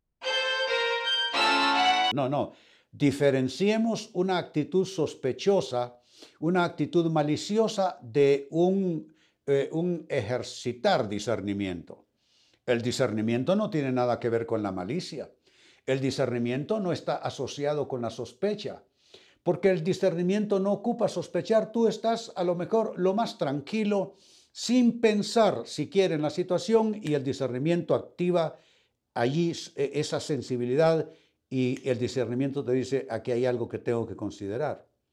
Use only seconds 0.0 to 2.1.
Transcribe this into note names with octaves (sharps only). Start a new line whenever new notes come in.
A4 C5 G6
A#4 C5
G6
A3 C#4 F4 E6 F6
E4 F#5